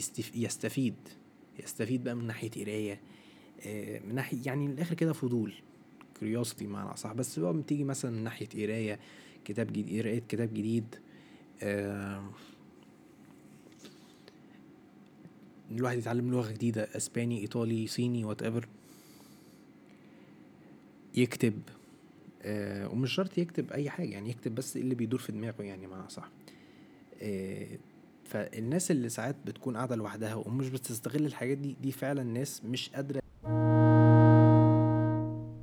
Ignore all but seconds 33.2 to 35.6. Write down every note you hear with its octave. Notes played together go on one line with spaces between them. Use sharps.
A#2 D#4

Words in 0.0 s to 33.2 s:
يستفيد. يستفيد بقى من ناحية قراية آه، من ناحية يعني من الآخر كده فضول. curiosity معنى صح بس بقى بتيجي مثلا من ناحية قراية كتاب جديد قراية كتاب جديد آه الواحد يتعلم لغة جديدة إسباني إيطالي صيني whatever يكتب آه ومش شرط يكتب أي حاجة يعني يكتب بس اللي بيدور في دماغه يعني معنى صح. آه فالناس اللي ساعات بتكون قاعدة لوحدها ومش بتستغل الحاجات دي دي فعلا ناس مش قادرة